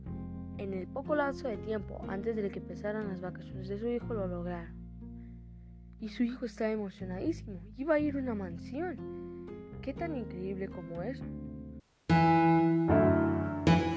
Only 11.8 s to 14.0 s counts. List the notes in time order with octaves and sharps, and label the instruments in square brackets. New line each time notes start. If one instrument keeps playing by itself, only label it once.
[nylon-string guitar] E3
[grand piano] F#2 D3 A3 E4
[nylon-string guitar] E3